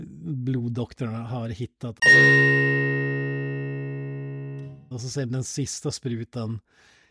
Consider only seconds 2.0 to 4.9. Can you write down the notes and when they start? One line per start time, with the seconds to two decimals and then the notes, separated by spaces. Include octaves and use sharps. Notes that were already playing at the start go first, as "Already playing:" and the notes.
2.02 C#2 A#5